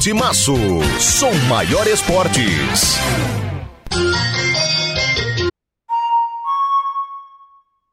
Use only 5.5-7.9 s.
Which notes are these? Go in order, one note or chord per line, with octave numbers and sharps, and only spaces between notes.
A#5
C#6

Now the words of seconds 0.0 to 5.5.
Timaço. Som Maior Esportes.